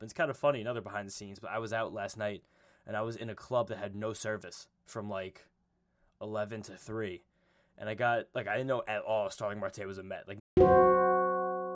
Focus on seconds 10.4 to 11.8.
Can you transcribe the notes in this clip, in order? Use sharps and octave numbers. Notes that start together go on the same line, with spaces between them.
F#4 C5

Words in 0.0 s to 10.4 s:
And it's kind of funny, another behind the scenes, but I was out last night and I was in a club that had no service from like 11 to 3 and I got like I didn't know at all Starling Marte was a Met, like